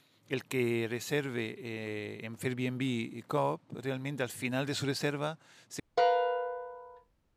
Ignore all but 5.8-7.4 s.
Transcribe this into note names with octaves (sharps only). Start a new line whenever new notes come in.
A#4 B4 F5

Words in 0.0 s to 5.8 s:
el que reserve eh, en Airbnb y Coop, realmente al final de su reserva se